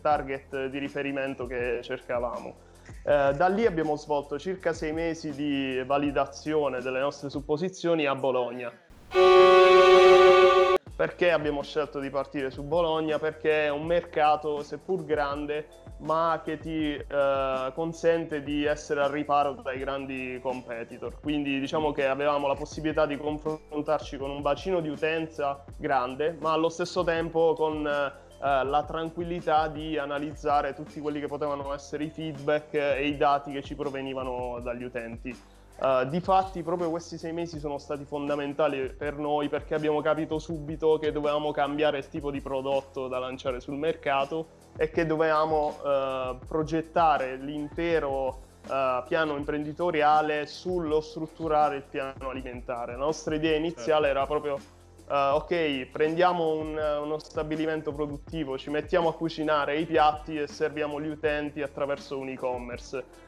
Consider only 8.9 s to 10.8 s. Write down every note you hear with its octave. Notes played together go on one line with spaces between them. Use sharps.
F#4 G4 C#5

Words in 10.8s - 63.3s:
Perché abbiamo scelto di partire su Bologna? Perché è un mercato, seppur grande, ma che ti eh, consente di essere al riparo dai grandi competitor. Quindi diciamo che avevamo la possibilità di confrontarci con un bacino di utenza grande, ma allo stesso tempo con eh, eh, la tranquillità di analizzare tutti quelli che potevano essere i feedback e i dati che ci provenivano dagli utenti. Uh, difatti proprio questi sei mesi sono stati fondamentali per noi perché abbiamo capito subito che dovevamo cambiare il tipo di prodotto da lanciare sul mercato e che dovevamo uh, progettare l'intero uh, piano imprenditoriale sullo strutturare il piano alimentare. La nostra idea iniziale certo. era proprio Uh, ok, prendiamo un, uno stabilimento produttivo, ci mettiamo a cucinare i piatti e serviamo gli utenti attraverso un e-commerce.